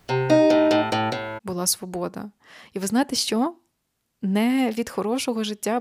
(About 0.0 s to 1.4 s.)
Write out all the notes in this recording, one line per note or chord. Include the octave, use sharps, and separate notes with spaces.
C3
D#4
A2
A2
A2
A2